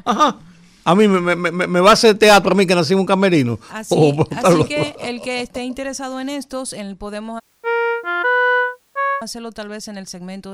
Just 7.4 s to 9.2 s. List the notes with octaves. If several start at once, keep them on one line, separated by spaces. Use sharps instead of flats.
A#4
F4
B4
C#5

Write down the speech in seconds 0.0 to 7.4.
ajá. A mí me, me, me, va a hacer teatro a mí que nací en un camerino. Así, oh, así que el que esté interesado en estos, podemos